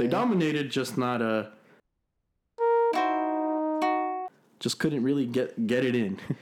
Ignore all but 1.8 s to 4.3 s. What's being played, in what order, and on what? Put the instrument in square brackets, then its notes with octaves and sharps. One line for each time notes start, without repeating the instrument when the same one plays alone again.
[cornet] A#4
[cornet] D#4 [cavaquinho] E4 F#4 C5
[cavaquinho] F#4